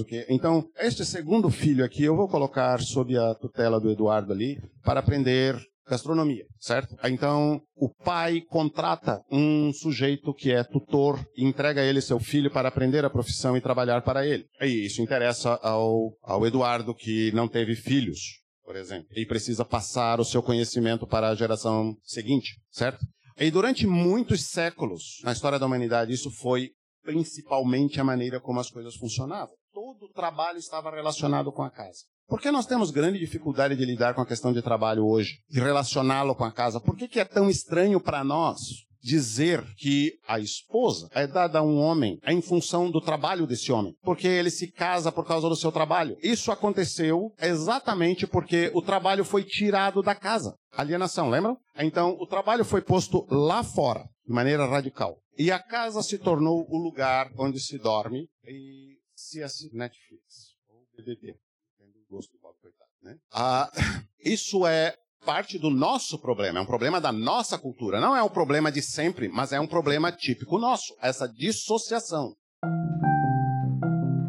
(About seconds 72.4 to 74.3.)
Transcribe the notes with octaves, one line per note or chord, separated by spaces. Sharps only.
E3 F5
D2
D2 G5
C3
C2
C2
E3 F5
C3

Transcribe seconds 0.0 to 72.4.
o que. Então, este segundo filho aqui eu vou colocar sob a tutela do Eduardo ali para aprender gastronomia, certo? Então, o pai contrata um sujeito que é tutor e entrega ele seu filho para aprender a profissão e trabalhar para ele. E isso interessa ao, ao Eduardo, que não teve filhos por exemplo, e precisa passar o seu conhecimento para a geração seguinte, certo? E durante muitos séculos na história da humanidade, isso foi principalmente a maneira como as coisas funcionavam. Todo o trabalho estava relacionado com a casa. Por que nós temos grande dificuldade de lidar com a questão de trabalho hoje e relacioná-lo com a casa? Por que, que é tão estranho para nós dizer que a esposa é dada a um homem em função do trabalho desse homem, porque ele se casa por causa do seu trabalho. Isso aconteceu exatamente porque o trabalho foi tirado da casa. Alienação, lembram? Então, o trabalho foi posto lá fora, de maneira radical. E a casa se tornou o lugar onde se dorme e se assiste Netflix ou BBB. Gosto do coitado, né? Ah, isso é parte do nosso problema, é um problema da nossa cultura. Não é um problema de sempre, mas é um problema típico nosso, essa dissociação,